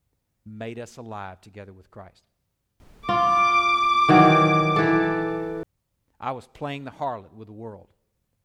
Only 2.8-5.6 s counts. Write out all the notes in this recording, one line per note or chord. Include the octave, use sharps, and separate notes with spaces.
F4 D6
D#3 E3 F#3
E3 A4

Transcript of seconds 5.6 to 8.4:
I was playing the harlot with the world,